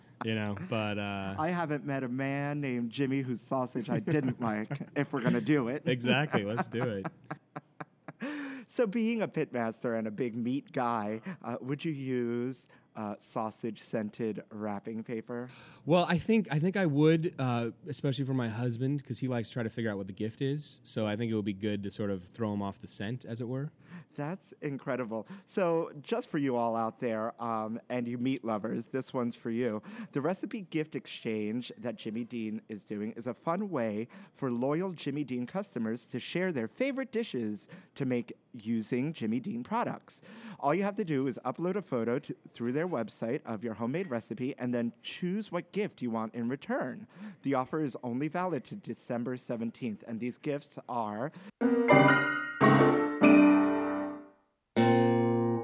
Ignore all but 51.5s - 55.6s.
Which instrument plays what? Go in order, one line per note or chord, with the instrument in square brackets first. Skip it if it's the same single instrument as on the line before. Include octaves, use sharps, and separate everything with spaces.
[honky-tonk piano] A#3 B3
G1 C#3 G4 D5 B5 C7
D#6 F6 F#6 A#6
C#2 G#2 A3 C4 C#6 A#6
D4 F4 A4
C2 G2 A3 D4 D7 D#7
[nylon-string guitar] A#2 C4